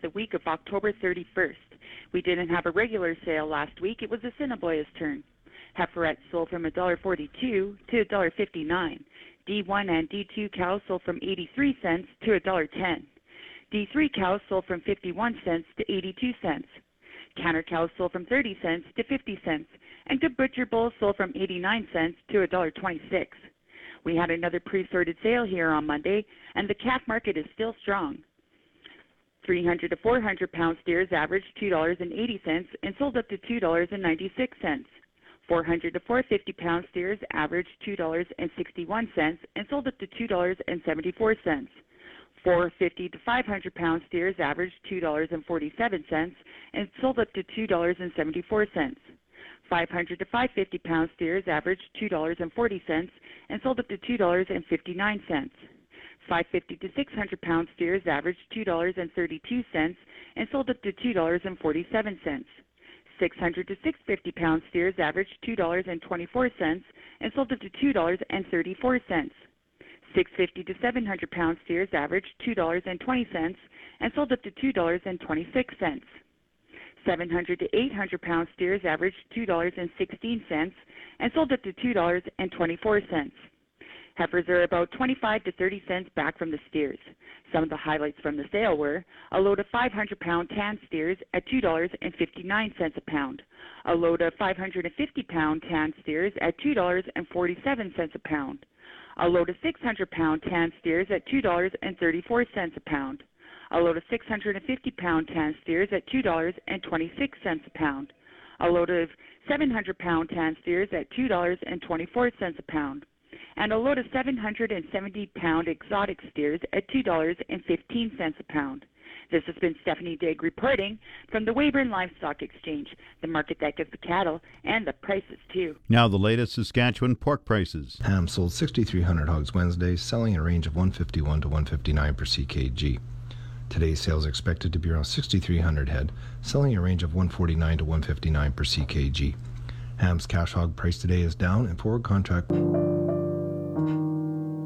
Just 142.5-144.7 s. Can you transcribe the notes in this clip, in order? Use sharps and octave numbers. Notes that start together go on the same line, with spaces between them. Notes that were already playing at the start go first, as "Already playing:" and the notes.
Already playing: G2 D3 F3 D5
D5
D5
D#3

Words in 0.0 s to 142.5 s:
the week of October 31st. We didn't have a regular sale last week. It was Assiniboia's turn. Heiferettes sold from $1.42 to $1.59. D1 and D2 cows sold from 83 cents to $1.10. D3 cows sold from 51 cents to 82 cents. Canner cows sold from 30 cents to 50 cents, and good butcher bulls sold from 89 cents to $1.26. We had another pre-sorted sale here on Monday, and the calf market is still strong. 300 to 400 pound steers averaged $2.80 and sold up to $2.96. 400 to 450 pound steers averaged $2.61 and sold up to $2.74. 450 to 500 pound steers averaged $2.47 and sold up to $2.74. 500 to 550 pound steers averaged $2.40 and sold up to $2.59. 550 to 600 pound steers averaged $2.32 and sold up to $2.47. 600 to 650 pound steers averaged $2.24 and sold up to $2.34. 650 to 700 pound steers averaged $2.20 and sold up to $2.26. 700 to 800 pound steers averaged $2.16 and sold up to $2.24. Heifers are about 25 to 30 cents back from the steers. Some of the highlights from the sale were a load of 500 pound tan steers at $2.59 a pound, a load of 550 pound tan steers at $2.47 a pound, a load of 600 pound tan steers at $2.34 a pound, a load of 650 pound tan steers at $2.26 a pound, a load of 700 pound tan steers at $2.24 a pound, and a load of 770 pound exotic steers at $2.15 a pound. This has been Stephanie Digg reporting from the Weyburn Livestock Exchange, the market that gives the cattle and the prices too. Now the latest Saskatchewan pork prices. Ham sold 6,300 hogs Wednesday, selling in a range of 151 to 159 per CKG. Today's sales are expected to be around 6,300 head, selling in a range of 149 to 159 per CKG. Ham's cash hog price today is down, and forward contract